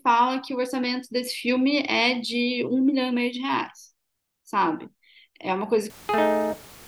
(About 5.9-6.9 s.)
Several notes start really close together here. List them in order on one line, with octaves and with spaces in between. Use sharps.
G#4 A3 D#4